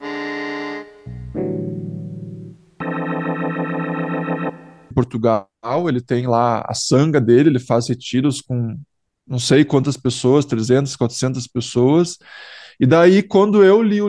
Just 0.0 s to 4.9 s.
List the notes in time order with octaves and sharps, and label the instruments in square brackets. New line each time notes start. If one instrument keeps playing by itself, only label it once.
[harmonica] D3 G#3
[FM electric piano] B1
A2 D3 E3 F#3 G3
[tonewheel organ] E3 F3 C4 D4 A4 D#5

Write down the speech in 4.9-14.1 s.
Portugal, ele tem lá a sanga dele, ele faz retiros com não sei quantas pessoas, 300, 400 pessoas. E daí, quando eu li o